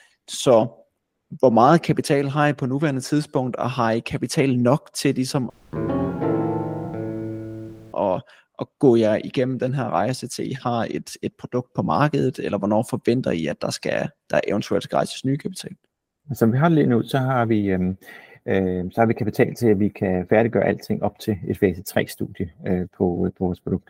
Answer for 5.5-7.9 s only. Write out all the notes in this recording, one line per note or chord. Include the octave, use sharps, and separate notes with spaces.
D#2 A2
F2 C3 C#4
A2 D#3 E3 A#3 F4 A4
A2